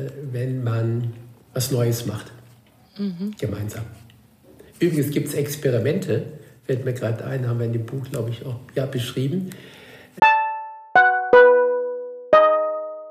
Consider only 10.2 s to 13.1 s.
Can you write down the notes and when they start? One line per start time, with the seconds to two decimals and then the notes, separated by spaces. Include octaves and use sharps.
10.22 A5
10.96 F#5
11.33 B4
12.33 D#5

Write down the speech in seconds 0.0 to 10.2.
wenn man was Neues macht. Mhm. Gemeinsam. Übrigens gibt es Experimente, fällt mir gerade ein, haben wir in dem Buch, glaube ich, auch ja, beschrieben,